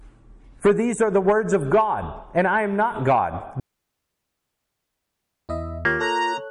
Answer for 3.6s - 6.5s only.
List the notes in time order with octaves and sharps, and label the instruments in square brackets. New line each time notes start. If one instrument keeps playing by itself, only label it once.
[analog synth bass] E2 [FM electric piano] E4 D#5 E5
[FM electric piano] D#2 G4 C#5 [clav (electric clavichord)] A#3 [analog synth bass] F4
[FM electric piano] A4 C#5 F#6 [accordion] A#5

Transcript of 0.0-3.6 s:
For these are the words of God, and I am not God.